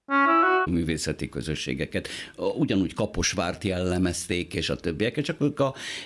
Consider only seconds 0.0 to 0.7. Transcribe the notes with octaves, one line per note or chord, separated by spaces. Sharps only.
C#4
E4
F#4